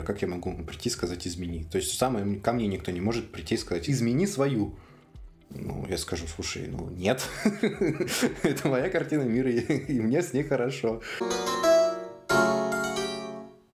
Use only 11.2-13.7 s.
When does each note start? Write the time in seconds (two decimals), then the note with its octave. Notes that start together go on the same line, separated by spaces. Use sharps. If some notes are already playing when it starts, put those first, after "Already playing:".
Already playing: A#2 F#3 A#3
11.31 B3 B4
11.47 C4 C5
11.63 E4 E5
12.30 C#3 F#3 A3 F4 F5
12.72 F5
12.84 F#5
12.96 G4 G5